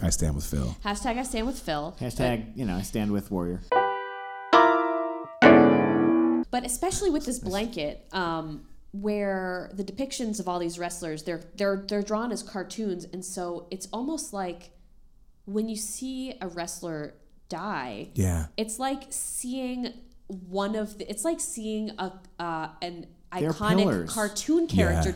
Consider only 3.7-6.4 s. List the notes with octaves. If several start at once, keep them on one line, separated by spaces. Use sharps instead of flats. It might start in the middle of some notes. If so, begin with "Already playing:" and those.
G4 B4
E4 F4 A#4 E5 A#5 D6
A#1 G#2 D3 B3 C#4 E4 D5 F#5